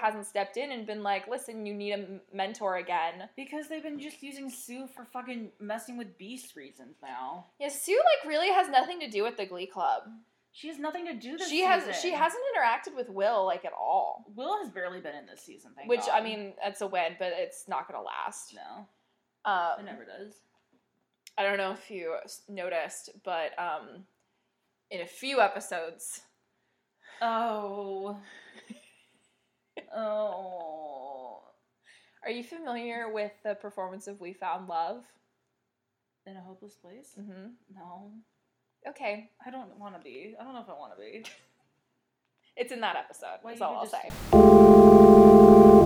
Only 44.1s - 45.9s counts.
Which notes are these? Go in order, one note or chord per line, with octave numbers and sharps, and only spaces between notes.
D2 G#3 A3 F4 G4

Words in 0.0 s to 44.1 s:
hasn't stepped in and been like, "Listen, you need a m- mentor again." because they've been just using Sue for fucking messing with Beiste reasons now. Yeah, Sue like really has nothing to do with the Glee Club. She has nothing to do this She has season. she hasn't interacted with Will like at all. Will has barely been in this season, thank Which God. I mean, that's a win, but it's not gonna last. No, Um, it never does. I don't know if you noticed, but um, in a few episodes, Oh. oh. are you familiar with the performance of "We Found Love"? In a hopeless place? Mm-hmm. No. Okay, I don't want to be. I don't know if I want to be. it's in that episode. Why That's all I'll say.